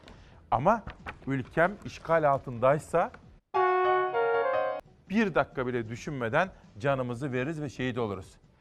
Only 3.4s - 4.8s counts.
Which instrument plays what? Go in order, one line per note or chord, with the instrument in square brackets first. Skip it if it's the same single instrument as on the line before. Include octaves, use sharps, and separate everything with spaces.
[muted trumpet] F#4 [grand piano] F5 G#5
[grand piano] D#5 F#5
[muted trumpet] A#4 [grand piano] C#5 F5
[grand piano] C#5 F5
[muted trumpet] C5
[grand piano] D#5 F#5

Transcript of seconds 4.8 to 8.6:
bir dakika bile düşünmeden canımızı veririz ve şehit oluruz.